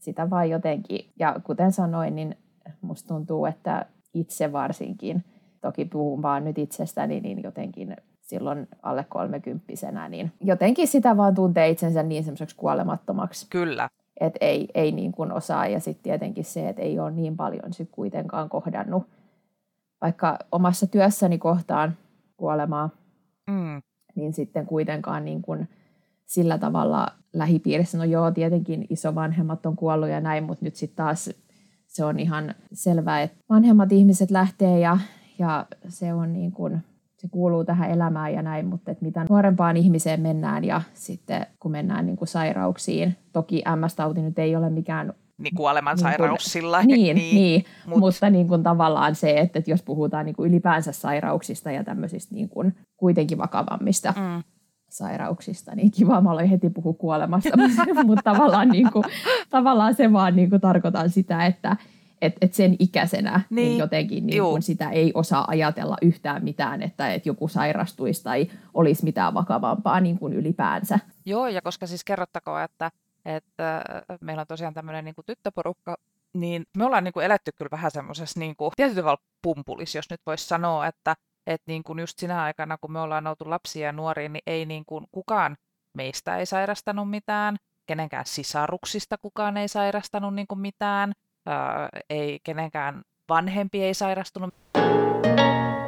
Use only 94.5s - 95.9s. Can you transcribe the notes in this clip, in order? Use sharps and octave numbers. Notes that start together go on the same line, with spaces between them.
A#1 E3 D4 F#4 G#4 A4
E2 B2 A#3 D#5
C#4 A#5